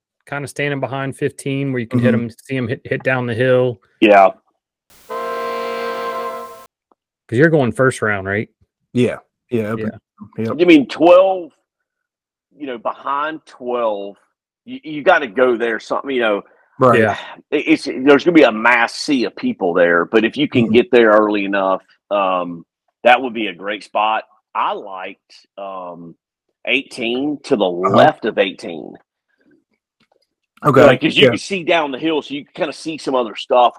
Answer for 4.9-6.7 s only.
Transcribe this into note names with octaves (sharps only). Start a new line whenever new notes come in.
A#3 C5 E5